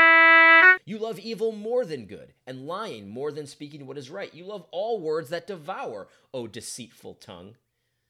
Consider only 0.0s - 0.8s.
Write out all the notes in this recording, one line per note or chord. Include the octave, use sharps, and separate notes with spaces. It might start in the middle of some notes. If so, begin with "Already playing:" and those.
Already playing: E4
F#4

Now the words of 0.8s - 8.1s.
You love evil more than good, and lying more than speaking what is right. You love all words that devour, O deceitful tongue.